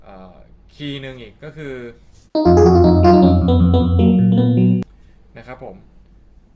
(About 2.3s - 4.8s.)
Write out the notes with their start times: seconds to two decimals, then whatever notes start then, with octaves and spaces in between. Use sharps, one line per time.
2.35 D#4
2.45 F2 F4
2.57 G#4
2.64 F2 F#4
2.75 F4
2.84 F2 D#4
3.03 F#3 F4
3.13 D#4
3.22 F2 C#4
3.42 F2
3.48 B3
3.60 F2
3.74 B3
3.80 F2
3.99 F#3 A#3
4.19 A#2
4.32 A#3
4.37 A#2 B3
4.57 F#3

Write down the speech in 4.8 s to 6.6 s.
นะครับผม